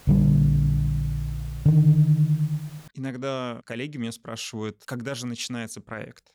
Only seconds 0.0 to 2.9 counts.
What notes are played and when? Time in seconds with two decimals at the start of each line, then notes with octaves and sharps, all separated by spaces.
0.07 A#1 D3 G3
1.65 D3 D#3